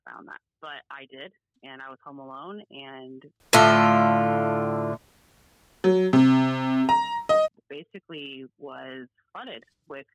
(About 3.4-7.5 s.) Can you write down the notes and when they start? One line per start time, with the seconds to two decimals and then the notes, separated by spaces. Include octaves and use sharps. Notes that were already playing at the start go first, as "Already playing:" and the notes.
3.53 A2 D3 F4
5.84 F#3
6.13 C3
6.89 A#5
7.29 D#5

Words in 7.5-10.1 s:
basically was flooded with